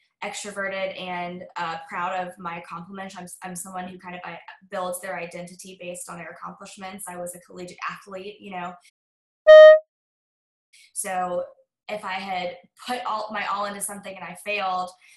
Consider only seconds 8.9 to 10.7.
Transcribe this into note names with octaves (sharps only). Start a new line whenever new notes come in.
D#5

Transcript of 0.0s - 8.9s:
extroverted and uh, proud of my accomplishments. I'm, I'm someone who kind of uh, builds their identity based on their accomplishments. I was a collegiate athlete, you know,